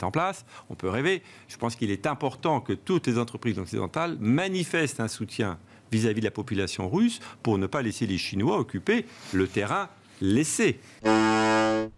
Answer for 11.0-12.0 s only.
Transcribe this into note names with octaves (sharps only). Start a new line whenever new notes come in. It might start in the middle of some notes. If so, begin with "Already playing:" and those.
A2